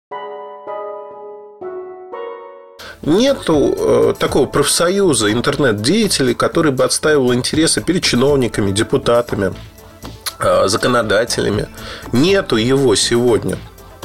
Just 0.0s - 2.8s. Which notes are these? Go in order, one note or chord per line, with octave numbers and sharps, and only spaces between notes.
G#4 D5 F#5 A#5 B5
G#4 D5 D#5 B5
G#4
F#4 E5 F#5
A#4 B4 C#5 A#5 C#6 E6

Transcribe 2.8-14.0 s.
нету э, такого профсоюза интернет-деятелей, который бы отстаивал интересы перед чиновниками, депутатами, э, законодателями. Нету его сегодня.